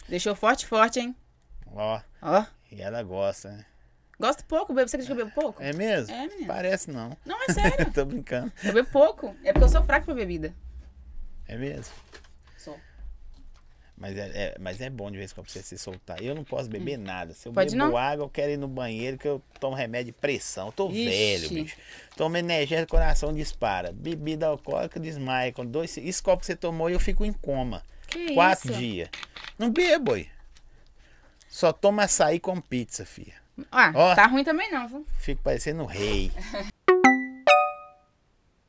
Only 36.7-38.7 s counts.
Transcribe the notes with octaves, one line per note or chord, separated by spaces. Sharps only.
F#4
C4 B6
D5 F#5 D#6 D#7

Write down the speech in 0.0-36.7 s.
deixou forte, forte, hein, Ó, ó. e ela gosta, né? Gosto pouco, bebo, você acredita que eu bebo pouco? É mesmo? É, menina. Parece não. Não, é sério, Tô brincando. eu bebo pouco, é porque eu sou fraco pra bebida. É mesmo? Sou. Mas é, é- mas é bom de vez em quando você se soltar. Eu não posso beber nada. Se eu Hum. Pode bebo não? água, eu quero ir no banheiro que eu tomo remédio de pressão. Eu tô Ixi. velho, bicho. Tomo energia, coração dispara. Bebida alcoólica desmaia. Com dois, esse copo que você tomou, eu fico em coma. Que Quatro isso? dias. Não bebo, aí. Só tomo açaí com pizza, filha. Ah, Ó. tá ruim também não, viu? Fico parecendo um rei.